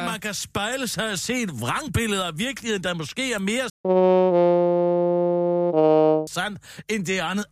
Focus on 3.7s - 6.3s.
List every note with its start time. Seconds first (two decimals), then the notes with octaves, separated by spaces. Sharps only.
3.85 F#3
4.31 F3
5.73 D#3